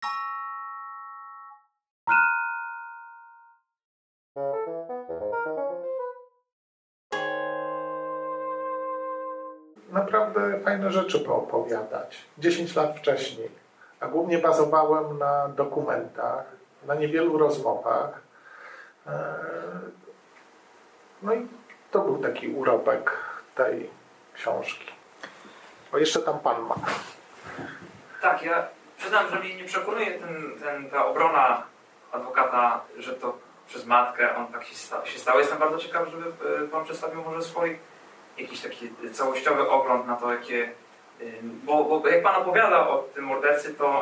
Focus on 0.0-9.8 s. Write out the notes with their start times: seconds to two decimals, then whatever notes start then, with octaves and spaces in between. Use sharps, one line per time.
0.02 G#5 A#5 C#6 E6 A#6
2.07 A#5 C6 F6 F#6 D#7 E7
4.36 C#3
4.53 A4
4.66 E3
4.89 B3
5.09 E2
5.20 G#2
5.32 A#4
5.46 D#3
5.57 C#4
5.70 F3
5.83 C5
5.99 B4
7.12 D#3 G#4 C5 C#5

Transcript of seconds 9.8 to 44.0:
naprawdę fajne rzeczy poopowiadać. 10 lat wcześniej. A głównie bazowałem na dokumentach, na niewielu rozmowach. No i to był taki urobek tej książki. O, jeszcze tam pan ma. Tak, ja przyznam, że mnie nie przekonuje ten, ten, ta obrona adwokata, że to przez matkę on tak się, sta, się stało. Jestem bardzo ciekaw, żeby e, pan przedstawił może swój jakiś taki całościowy ogląd na to, jakie... y, Bo, bo jak pan opowiada o tym mordercy, to